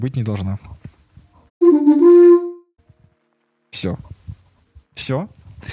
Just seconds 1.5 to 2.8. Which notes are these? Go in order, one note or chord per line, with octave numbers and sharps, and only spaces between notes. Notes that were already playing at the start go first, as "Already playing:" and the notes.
F4
D4
D4
F4